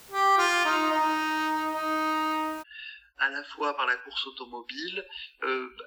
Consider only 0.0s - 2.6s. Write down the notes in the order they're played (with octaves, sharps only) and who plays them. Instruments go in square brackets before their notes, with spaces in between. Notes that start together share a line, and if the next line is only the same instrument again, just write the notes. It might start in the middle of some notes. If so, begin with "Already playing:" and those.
[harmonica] G4
F4
D#4
D#4
D#4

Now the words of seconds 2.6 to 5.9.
à la fois par la course automobile, euh,